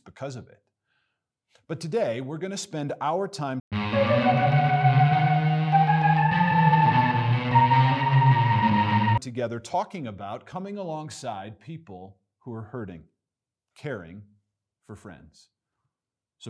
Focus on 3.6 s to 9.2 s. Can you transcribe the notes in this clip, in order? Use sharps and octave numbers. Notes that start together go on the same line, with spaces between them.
G#2
A#2 C#5
B2 D5
F#5
C#3 F#5
C#3
D3 F#5
C#3
C3
D3
D#3
G5
G#5
G#5
A5
F3
E3
D3
D#3
A#2
B2
A#2
B2
B2 A#5
C3
C#3
C3
A#2
G#2
A2
G#2
A2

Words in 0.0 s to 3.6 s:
because of it. But today, we're going to spend our time